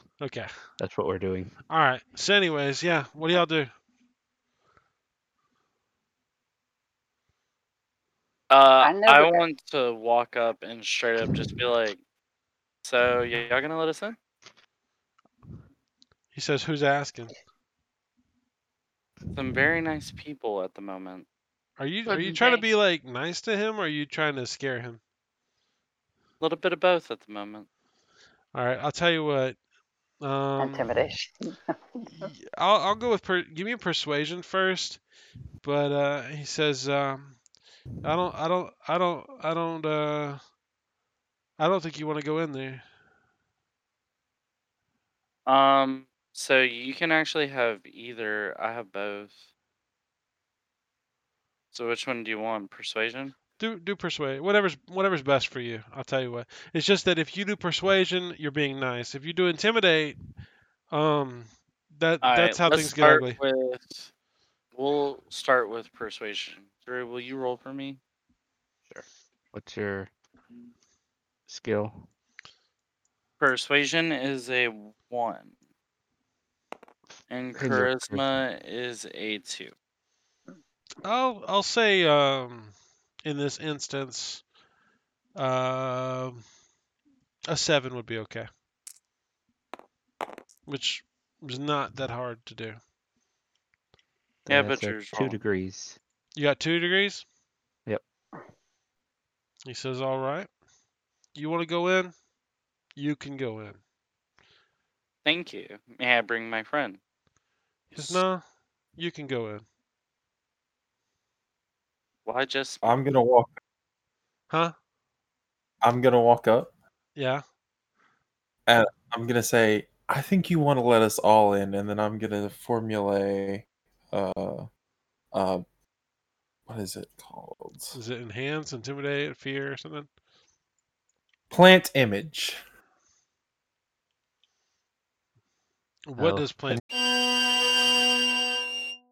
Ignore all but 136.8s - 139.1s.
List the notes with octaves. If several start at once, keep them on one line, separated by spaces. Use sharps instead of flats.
B3 G6 F7